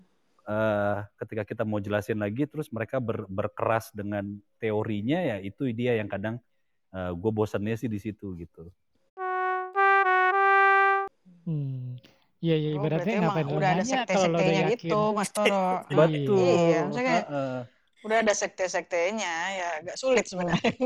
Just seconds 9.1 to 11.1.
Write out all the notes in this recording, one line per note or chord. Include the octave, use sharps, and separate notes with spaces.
F#4
G4
F#4
G4